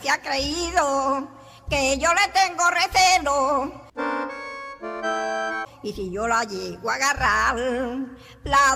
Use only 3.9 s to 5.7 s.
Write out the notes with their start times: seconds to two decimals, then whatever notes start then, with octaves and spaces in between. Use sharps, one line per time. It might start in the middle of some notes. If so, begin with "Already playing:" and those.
3.97 B3 C#4 D4 A#4 C5 A5
4.29 C#5 C#6
4.82 A3 F4 D5
5.03 A3 E4 E5 G5 G6
5.50 E4 G5 C#6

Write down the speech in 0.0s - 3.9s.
se ha creído que yo le tengo recelo